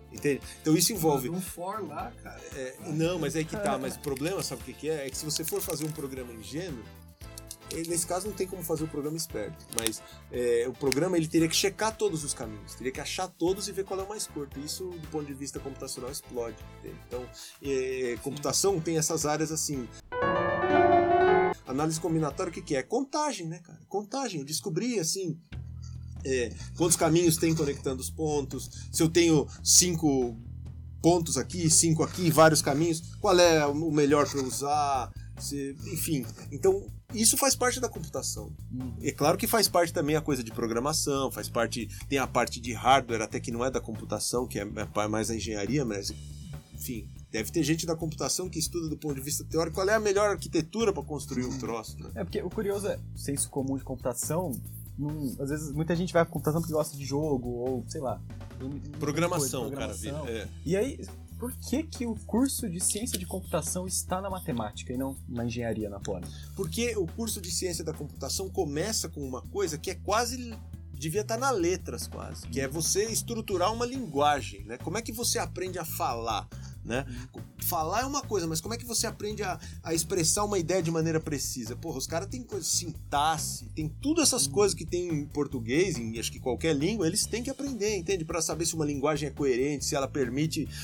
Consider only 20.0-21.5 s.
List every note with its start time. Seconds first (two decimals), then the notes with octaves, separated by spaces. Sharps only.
20.12 B4
20.22 A2 F3 C#5
20.35 D5
20.49 D5
20.62 F#4
20.70 D4
20.75 F4
20.92 F4
21.11 F#4
21.21 F#4
21.27 F3 G#4